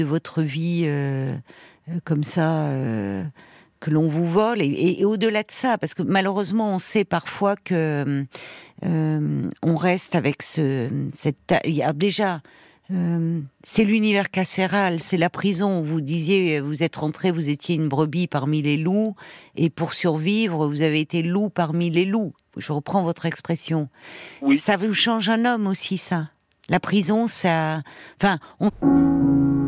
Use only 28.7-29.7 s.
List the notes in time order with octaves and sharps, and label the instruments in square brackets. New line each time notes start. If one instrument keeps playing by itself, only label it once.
[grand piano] E2 [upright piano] C#4
[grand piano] C#3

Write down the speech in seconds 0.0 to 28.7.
votre vie euh, euh, comme ça, euh, que l'on vous vole, et, et- au-delà de ça, parce que malheureusement, on sait parfois que on reste avec ce, cette, ta- il y a déjà. Euh, c'est l'univers carcéral, c'est la prison. Vous disiez, vous êtes rentré, vous étiez une brebis parmi les loups, et pour survivre, vous avez été loup parmi les loups. Je reprends votre expression. Oui. Ça vous change un homme aussi, ça. La prison, ça. Enfin, on